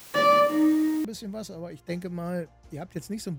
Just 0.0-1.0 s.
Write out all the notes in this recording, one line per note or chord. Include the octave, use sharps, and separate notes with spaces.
D5
D#4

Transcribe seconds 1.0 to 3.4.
bisschen was, aber ich denke mal, ihr habt jetzt nicht so einen